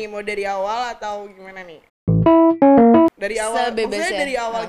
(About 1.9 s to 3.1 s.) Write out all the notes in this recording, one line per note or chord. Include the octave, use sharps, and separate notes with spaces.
A1
E4
C#4
A#3
E4